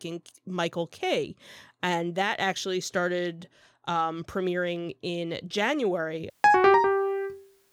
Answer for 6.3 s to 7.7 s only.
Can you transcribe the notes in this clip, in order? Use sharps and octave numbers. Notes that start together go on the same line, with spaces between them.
G#5
F#4
G4
A#5
G4